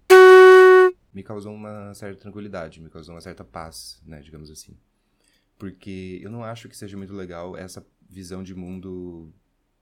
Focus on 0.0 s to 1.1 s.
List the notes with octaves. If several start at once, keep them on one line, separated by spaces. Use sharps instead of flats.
F#4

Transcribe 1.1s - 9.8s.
me causou uma certa tranquilidade, me causou uma certa paz, né? Digamos assim. Porque eu não acho que seja muito legal essa visão de mundo